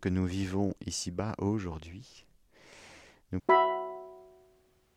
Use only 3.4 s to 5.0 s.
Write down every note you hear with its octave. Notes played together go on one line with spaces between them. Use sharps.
F#4 E5 B5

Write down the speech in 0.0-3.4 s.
que nous vivons ici-bas aujourd'hui, nous